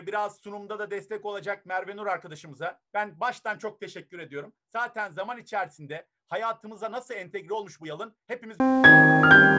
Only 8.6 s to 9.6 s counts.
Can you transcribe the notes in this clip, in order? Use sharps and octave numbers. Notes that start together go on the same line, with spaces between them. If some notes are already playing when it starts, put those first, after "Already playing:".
Already playing: C4
D#3 G#6
F6
G3 G6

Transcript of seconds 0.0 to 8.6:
biraz sunumda da destek olacak Merve Nur arkadaşımıza ben baştan çok teşekkür ediyorum. Zaten zaman içerisinde hayatımıza nasıl entegre olmuş bu yalın hepimiz